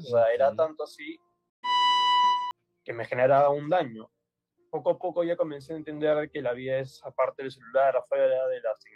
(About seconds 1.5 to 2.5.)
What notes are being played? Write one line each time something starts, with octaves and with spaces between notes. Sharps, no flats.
B5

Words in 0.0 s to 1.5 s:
O sea, era tanto así